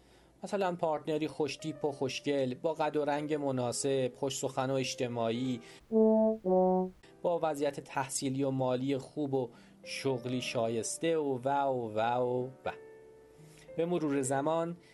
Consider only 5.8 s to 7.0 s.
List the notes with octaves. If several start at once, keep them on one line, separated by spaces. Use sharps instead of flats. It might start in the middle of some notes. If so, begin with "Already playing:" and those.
A3
F#3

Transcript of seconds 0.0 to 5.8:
مثلا partner ی خوشتیپ و خوشگل با قد و رنگ مناسب خوش سخن و اجتماعی